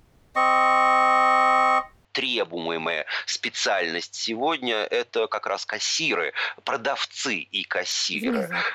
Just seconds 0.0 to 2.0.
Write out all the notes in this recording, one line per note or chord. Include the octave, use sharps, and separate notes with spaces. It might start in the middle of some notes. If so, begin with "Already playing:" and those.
C4 D#5 C#6